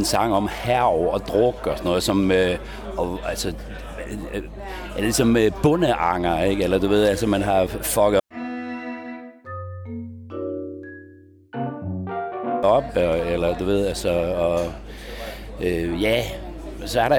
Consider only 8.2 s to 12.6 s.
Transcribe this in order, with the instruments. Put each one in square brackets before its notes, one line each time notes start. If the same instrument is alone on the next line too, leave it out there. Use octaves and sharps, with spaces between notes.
[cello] B3 E4
[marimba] F#2 C5 D#6 A6
A#3 A4
D4 E4 F#4 A#4 C#5 D5
G#6
[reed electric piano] C3 A#3 A5 F#6
D4
F#2
G4 A#4 F5
F#4 D5
A#3 B3 D4 F4 F#4 F5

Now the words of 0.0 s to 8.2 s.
sang om herv og druk og sådan noget, som, øh, og, altså, er det ligesom øh, bundeanger, ikke? Eller du ved, altså man har fucket